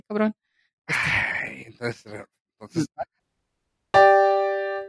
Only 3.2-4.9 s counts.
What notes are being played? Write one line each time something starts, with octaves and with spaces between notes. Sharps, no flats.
G4 D5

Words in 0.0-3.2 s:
cabrón. Ay, entonces, entonces